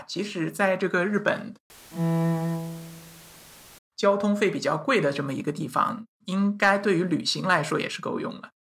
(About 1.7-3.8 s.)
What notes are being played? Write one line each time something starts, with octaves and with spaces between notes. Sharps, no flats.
E3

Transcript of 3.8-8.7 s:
交通费比较贵的这么一个地方，应该对于旅行来说也是够用了。